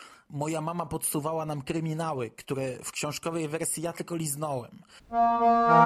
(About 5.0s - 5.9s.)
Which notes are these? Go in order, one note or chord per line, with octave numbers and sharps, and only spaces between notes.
A#3
A#3
E3 A#4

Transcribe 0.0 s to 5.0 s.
Moja mama podsuwała nam kryminały, które w książkowej wersji ja tylko liznąłem,